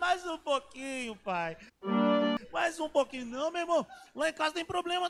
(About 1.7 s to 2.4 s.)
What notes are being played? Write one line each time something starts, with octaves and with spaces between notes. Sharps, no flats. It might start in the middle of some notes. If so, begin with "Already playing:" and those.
G3 A#3 D4 D5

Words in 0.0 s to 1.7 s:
mais um pouquinho, pai.